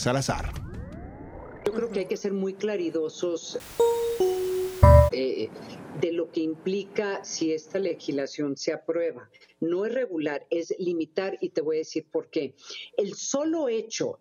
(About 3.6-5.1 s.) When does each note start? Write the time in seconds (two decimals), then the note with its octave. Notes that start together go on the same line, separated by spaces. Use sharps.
3.80 A#4
4.20 F#4
4.83 D#2 G#2 B2 D5 B5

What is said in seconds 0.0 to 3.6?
Salazar. Yo creo que hay que ser muy claridosos